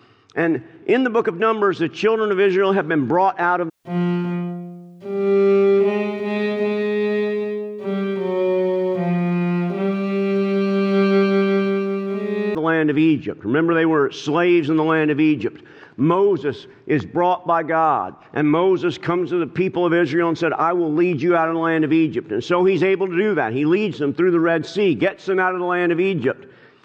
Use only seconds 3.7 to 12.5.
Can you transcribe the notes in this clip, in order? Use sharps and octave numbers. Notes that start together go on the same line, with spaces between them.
F3
G3
G#3
G#3
G#3
G3
F#3
F3
G3
G#3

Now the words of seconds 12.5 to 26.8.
the land of Egypt. Remember, they were slaves in the land of Egypt. Moses is brought by God. And Moses comes to the people of Israel and said, I will lead you out of the land of Egypt. And so he's able to do that. He leads them through the Red Sea, gets them out of the land of Egypt.